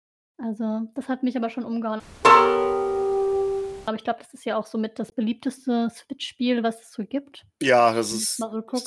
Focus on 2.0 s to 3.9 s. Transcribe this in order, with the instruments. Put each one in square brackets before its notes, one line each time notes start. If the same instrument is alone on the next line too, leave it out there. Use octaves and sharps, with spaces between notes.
[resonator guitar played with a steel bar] B3 A#4 [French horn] G4 [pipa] A4 C#5 C6